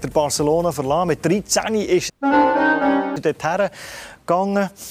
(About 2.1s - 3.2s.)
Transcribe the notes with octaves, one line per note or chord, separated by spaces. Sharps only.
C#4
C2 C4 D4
D4
D#3 C#4 D#4
G3 C#4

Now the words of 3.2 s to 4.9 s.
er dorthin gegangen,